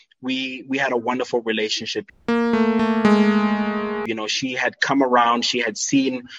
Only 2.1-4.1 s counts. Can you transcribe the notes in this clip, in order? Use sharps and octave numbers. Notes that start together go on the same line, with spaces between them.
A#3
A3
A3
G#3